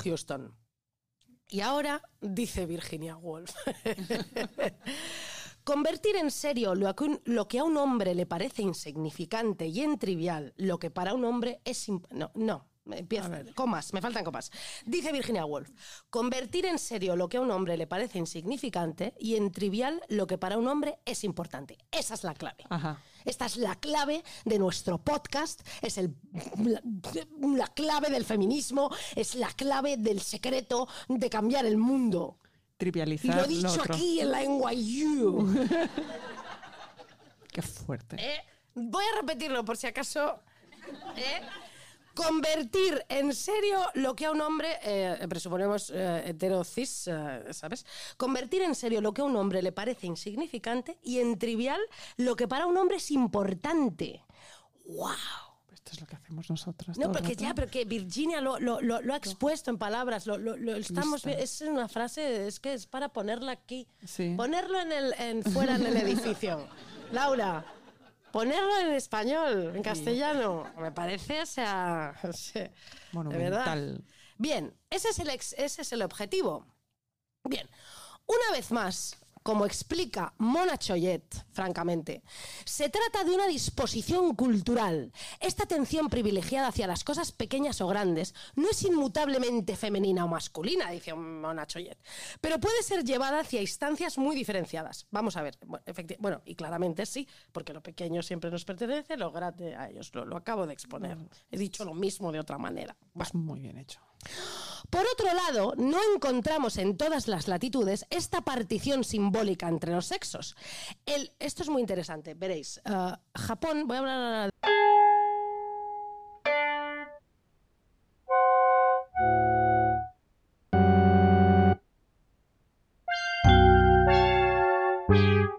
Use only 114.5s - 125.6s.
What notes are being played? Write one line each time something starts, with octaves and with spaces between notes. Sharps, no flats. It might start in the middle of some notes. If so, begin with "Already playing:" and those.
G#4 A5
D4
C5 F#5
D2 A2 F#5
F#2 G3 F#5
F5 G6
B1 F#2 B2 F#4 G5
C#5 F5 A5
G2 G4 G#4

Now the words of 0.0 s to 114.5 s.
Houston. Y ahora dice Virginia Woolf. Convertir en serio lo que, un- lo que a un hombre le parece insignificante y en trivial, lo que para un hombre es... No, no. Empieza, comas, me faltan comas. Dice Virginia Woolf, convertir en serio lo que a un hombre le parece insignificante y en trivial lo que para un hombre es importante. Esa es la clave. Ajá. Esta es la clave de nuestro podcast, es el, la, la clave del feminismo, es la clave del secreto de cambiar el mundo. Y lo he dicho aquí en la NYU. Qué fuerte. ¿eh? Voy a repetirlo por si acaso. ¿eh? Convertir en serio lo que a un hombre, eh, presuponemos eh, hetero cis, eh, ¿sabes? Convertir en serio lo que a un hombre le parece insignificante y en trivial lo que para un hombre es importante. ¡Wow! Esto es lo que hacemos nosotras. No, porque ya, pero que Virginia lo, lo- lo- lo ha expuesto en palabras, lo, estamos es una frase, es que es para ponerla aquí, Sí. ponerlo en el, en, fuera en el edificio. Laura, ponerlo en español, en castellano, me parece, o sea. Monumental. Bien, ese es el ex- ese es el objetivo. Bien, una vez más, como explica Mona Choyet, francamente, se trata de una disposición cultural. Esta atención privilegiada hacia las cosas pequeñas o grandes no es inmutablemente femenina o masculina, dice Mona Choyet, pero puede ser llevada hacia instancias muy diferenciadas. Vamos a ver, bueno, bueno, y claramente sí, porque lo pequeño siempre nos pertenece, lo grande a ellos, lo, lo acabo de exponer. He dicho lo mismo de otra manera. Pues muy bien hecho. Por otro lado, no encontramos en todas las latitudes esta partición simbólica entre los sexos. Esto es muy interesante, veréis. eh, Japón, voy a hablar